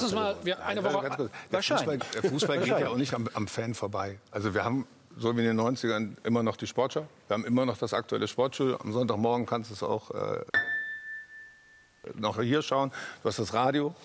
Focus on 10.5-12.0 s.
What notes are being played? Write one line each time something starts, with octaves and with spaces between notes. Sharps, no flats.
A6